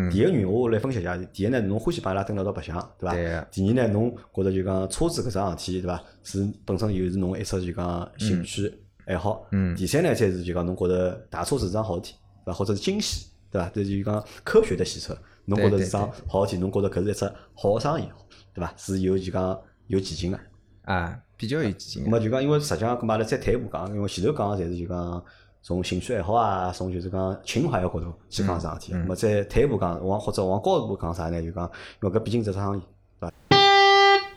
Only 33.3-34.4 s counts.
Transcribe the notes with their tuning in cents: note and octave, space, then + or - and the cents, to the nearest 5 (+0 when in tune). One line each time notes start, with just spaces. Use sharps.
G4 +20